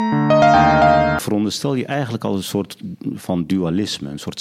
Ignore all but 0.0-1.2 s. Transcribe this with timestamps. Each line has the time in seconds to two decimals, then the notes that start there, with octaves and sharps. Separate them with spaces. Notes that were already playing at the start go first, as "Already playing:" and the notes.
Already playing: A3 A#5
0.12 D3
0.30 D#5
0.42 F5
0.54 D#2 G5
0.82 F5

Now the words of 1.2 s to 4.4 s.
veronderstel je eigenlijk al een soort van dualisme, een soort